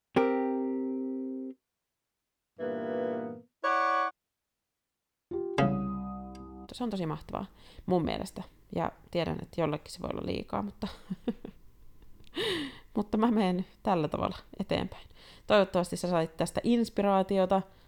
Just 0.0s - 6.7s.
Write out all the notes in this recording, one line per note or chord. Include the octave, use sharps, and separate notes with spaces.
C4 G4 A#4
G2 A#2 E3 A#3 B3
E4 C#5 D5 F#5
F4 G4
C2 C#3 D#6